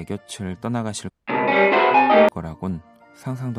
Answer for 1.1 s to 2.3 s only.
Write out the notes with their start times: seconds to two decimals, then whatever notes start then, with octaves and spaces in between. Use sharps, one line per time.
1.29 C#2 G#2 B2
1.48 G3 C#4
1.72 F#4 G#4 B4 C5 E5 F#5
1.90 C3 G#5
2.10 A3 A#3 D4 D#4 G4 D#5